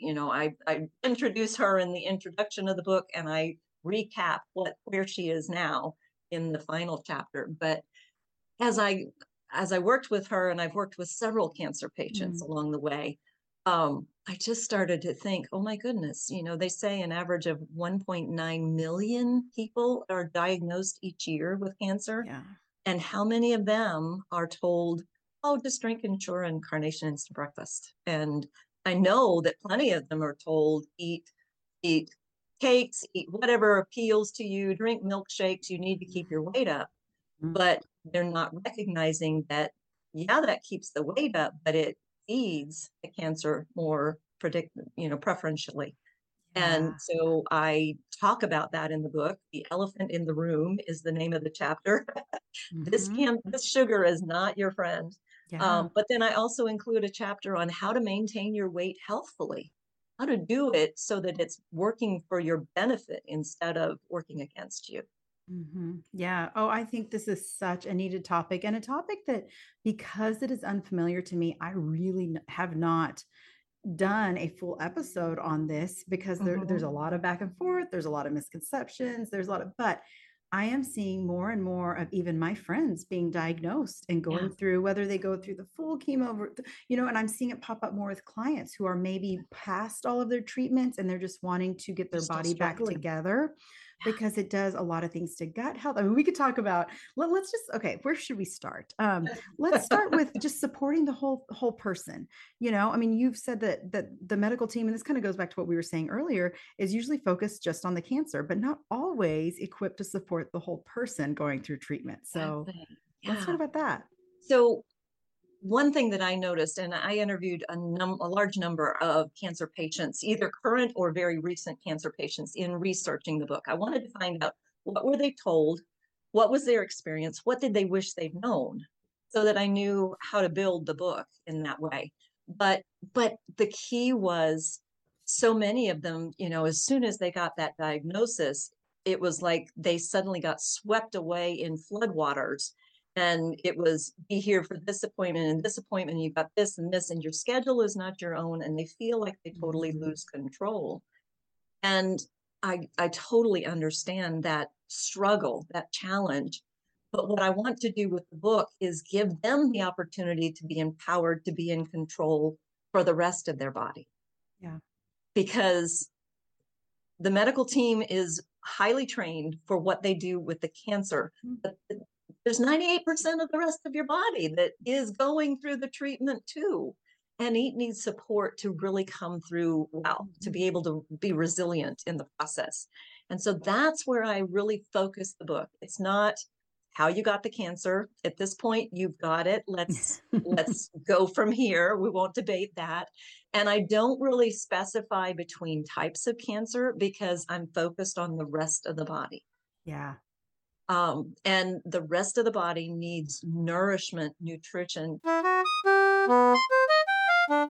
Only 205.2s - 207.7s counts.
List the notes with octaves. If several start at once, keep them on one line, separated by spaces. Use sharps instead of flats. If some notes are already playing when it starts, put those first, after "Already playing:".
E4
F#4
D#6
G4
B3
C6
C5
D#5
G5
F5
D4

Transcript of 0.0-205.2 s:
You know, I I introduce her in the introduction of the book and I recap what where she is now in the final chapter. But as I as I worked with her and I've worked with several cancer patients mm. along the way, um, I just started to think, oh my goodness, you know, they say an average of 1.9 million people are diagnosed each year with cancer. Yeah. And how many of them are told, oh, just drink Ensure and Carnation Instant Breakfast? And I know that plenty of them are told, eat, eat cakes, eat whatever appeals to you, drink milkshakes, you need to keep your weight up. Mm-hmm. But they're not recognizing that, yeah, that keeps the weight up, but it feeds the cancer more predict, you know, preferentially. Yeah. And so I talk about that in the book. The elephant in the room is the name of the chapter. mm-hmm. This can this sugar is not your friend. Yeah. Um, but then I also include a chapter on how to maintain your weight healthfully, how to do it so that it's working for your benefit instead of working against you. Mm-hmm. Yeah. Oh, I think this is such a needed topic and a topic that, because it is unfamiliar to me, I really have not done a full episode on this because there, mm-hmm. there's a lot of back and forth. There's a lot of misconceptions. There's a lot of, but I am seeing more and more of even my friends being diagnosed and going yeah. through whether they go through the full chemo, you know, and I'm seeing it pop up more with clients who are maybe past all of their treatments and they're just wanting to get their body back together because it does a lot of things to gut health. I mean, we could talk about let, us just okay, where should we start? Um, let's start with just supporting the whole whole person. You know, I mean, you've said that that the medical team, and this kind of goes back to what we were saying earlier, is usually focused just on the cancer, but not always equipped to support the whole person going through treatment. So yeah. let's talk about that. So one thing that I noticed, and I interviewed a, num- a large number of cancer patients, either current or very recent cancer patients, in researching the book. I wanted to find out what were they told, what was their experience, what did they wish they'd known, so that I knew how to build the book in that way. But but the key was so many of them, you know, as soon as they got that diagnosis, it was like they suddenly got swept away in floodwaters and it was be here for this appointment and this appointment you've got this and this and your schedule is not your own and they feel like they totally mm-hmm. lose control and i i totally understand that struggle that challenge but what i want to do with the book is give them the opportunity to be empowered to be in control for the rest of their body yeah because the medical team is highly trained for what they do with the cancer mm-hmm. but there's 98% of the rest of your body that is going through the treatment too. And it needs support to really come through well, to be able to be resilient in the process. And so that's where I really focus the book. It's not how you got the cancer. At this point, you've got it. Let's let's go from here. We won't debate that. And I don't really specify between types of cancer because I'm focused on the rest of the body. Yeah. Um, and the rest of the body needs nourishment, nutrition.